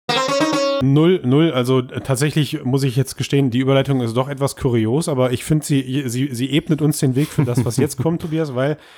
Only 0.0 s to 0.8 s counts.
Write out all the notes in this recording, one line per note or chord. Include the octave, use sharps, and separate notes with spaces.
A#3
C4
C#4
D#4
C#4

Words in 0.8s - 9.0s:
Null, null. Also äh, tatsächlich muss ich jetzt gestehen, die Überleitung ist doch etwas kurios, aber ich finde, sie, sie, sie ebnet uns den Weg für das, was jetzt kommt, Tobias, weil